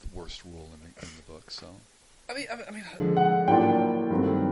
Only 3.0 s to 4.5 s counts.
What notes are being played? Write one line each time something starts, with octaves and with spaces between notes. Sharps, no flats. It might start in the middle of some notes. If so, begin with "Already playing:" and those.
Already playing: D3 F3 G#3
F#5
A2 F#3 A#3 D4 F4 G5
G2 D#3 F#3 A3 C4